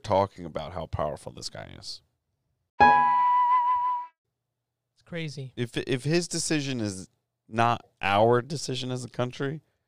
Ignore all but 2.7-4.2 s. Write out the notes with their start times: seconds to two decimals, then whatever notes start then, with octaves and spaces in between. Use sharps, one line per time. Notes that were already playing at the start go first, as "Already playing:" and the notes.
2.81 G#5 B5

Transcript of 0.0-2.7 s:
talking about how powerful this guy is.